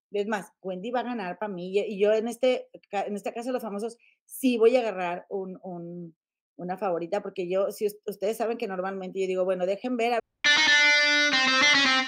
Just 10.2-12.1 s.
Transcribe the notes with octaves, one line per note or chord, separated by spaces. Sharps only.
D4
D#4
D4
C4
C4
D4
C#4
C4